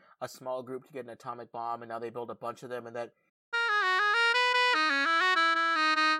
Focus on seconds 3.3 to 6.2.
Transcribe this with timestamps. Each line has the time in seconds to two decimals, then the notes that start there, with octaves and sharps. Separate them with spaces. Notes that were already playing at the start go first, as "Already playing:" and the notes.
3.53 A#4
3.69 G#4
3.83 F#4
3.99 G#4
4.14 A#4
4.34 B4
4.54 B4
4.74 D#4
4.90 C#4
5.05 E4
5.21 F#4
5.36 E4
5.55 E4
5.76 D#4
5.96 D#4